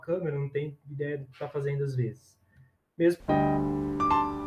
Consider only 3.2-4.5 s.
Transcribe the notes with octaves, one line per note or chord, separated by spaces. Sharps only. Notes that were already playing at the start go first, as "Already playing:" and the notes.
D2 D3 G3 D#5 G5
D6
A5 C6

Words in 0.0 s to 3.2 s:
câmera, não tem ideia do que está fazendo às vezes. Mesmo